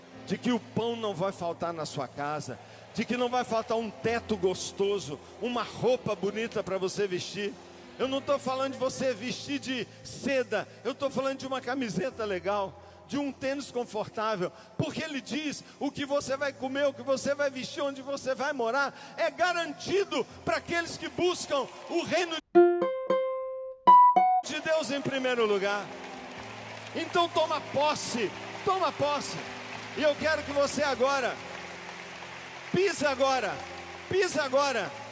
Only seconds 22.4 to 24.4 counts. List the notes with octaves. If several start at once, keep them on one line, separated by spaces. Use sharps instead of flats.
F4
C5
C5
B5
F#5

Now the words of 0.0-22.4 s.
de que o pão não vai faltar na sua casa, de que não vai faltar um teto gostoso, uma roupa bonita para você vestir. Eu não estou falando de você vestir de seda, eu estou falando de uma camiseta legal de um tênis confortável, porque ele diz: o que você vai comer, o que você vai vestir, onde você vai morar, é garantido para aqueles que buscam o reino